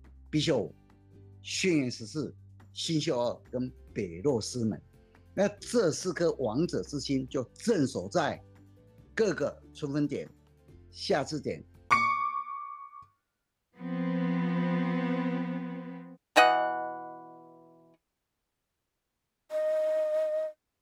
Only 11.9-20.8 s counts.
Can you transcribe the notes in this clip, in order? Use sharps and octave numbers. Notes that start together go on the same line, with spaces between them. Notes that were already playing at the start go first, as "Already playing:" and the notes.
C#6 D6 C#7
F3 B3 C4
B2 E3 D#5 F#5
D#5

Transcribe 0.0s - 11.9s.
貔貅、轩辕十四、星宿二跟。北洛师门，那这四颗王者之星就镇守在各个春分点、夏至点、